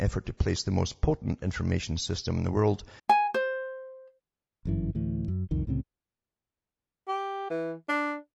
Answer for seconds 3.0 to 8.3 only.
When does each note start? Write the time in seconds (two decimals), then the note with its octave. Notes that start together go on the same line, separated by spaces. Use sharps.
3.09 G#5
3.34 C5
4.65 G1 F#2 E3
4.95 D2 A2 E3
5.28 F#2
5.51 C2 F2 D#3
5.67 C2 A2 C#3 C4
7.08 G4
7.50 E3
7.89 D4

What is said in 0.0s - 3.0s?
effort to place the most potent information system in the world